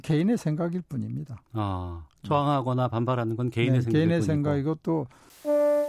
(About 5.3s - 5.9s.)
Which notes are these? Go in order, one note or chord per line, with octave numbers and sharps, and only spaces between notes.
D4